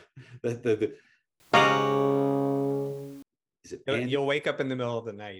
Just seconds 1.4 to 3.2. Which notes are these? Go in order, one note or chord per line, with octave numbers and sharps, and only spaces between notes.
G#2 C#3 C#4 G4 D#5 F5 F#5 A#5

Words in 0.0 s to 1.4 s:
the, the, the,